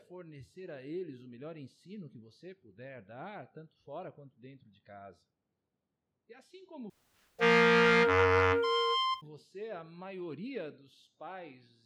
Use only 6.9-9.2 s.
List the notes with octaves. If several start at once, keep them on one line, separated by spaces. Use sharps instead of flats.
F3 A#3 A#4
F#2
C6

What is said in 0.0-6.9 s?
fornecer a eles o melhor ensino que você puder dar, tanto fora quanto dentro de casa. E assim como